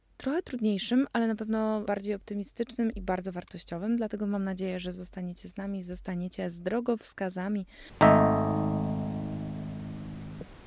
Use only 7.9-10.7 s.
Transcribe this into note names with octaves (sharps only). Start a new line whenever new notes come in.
G#1 A3 D#4 D#5 E5